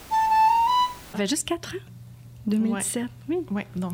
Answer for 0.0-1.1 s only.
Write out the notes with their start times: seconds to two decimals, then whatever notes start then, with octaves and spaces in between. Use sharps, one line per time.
0.11 A5
0.30 A5
0.49 A#5
0.67 B5